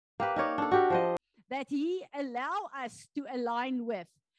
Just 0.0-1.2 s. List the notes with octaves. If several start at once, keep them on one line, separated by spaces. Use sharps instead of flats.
A#3 G4 B4
D#4 A#4 C#5 D5
D4 A4
F#4 G4 A#4
F3 C5 D#5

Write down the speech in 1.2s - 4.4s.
that he allow us to align with.